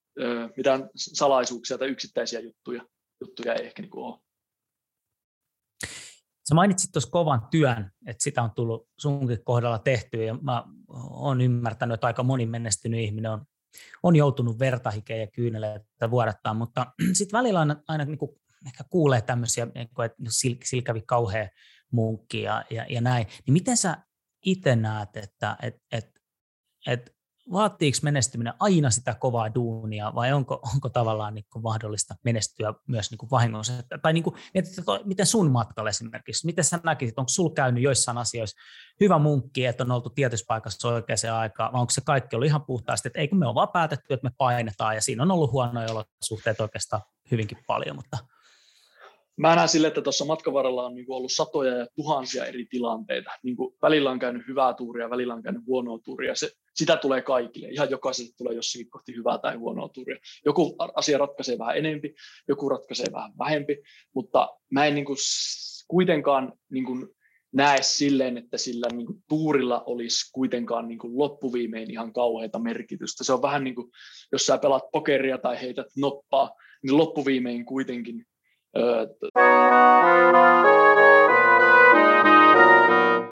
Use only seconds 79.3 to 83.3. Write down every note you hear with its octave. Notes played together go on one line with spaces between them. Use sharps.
B3 D#4 F#4 C#5
B3 D#4 F#4 C#5
F3 B3 F4
F3 B3 F4
D#3 G#3 D#4 G#4 C#5
D#3 G#3 D#4 G#4 C#5
A#2 F3 B3 F4 B4
A#2 F3 B3 F4 B4
A#2 G#3 D#4
A#2 G#3 D#4
A#2 F#3 B3 D#4 A#4
A#2 F#3 B3 D#4 A#4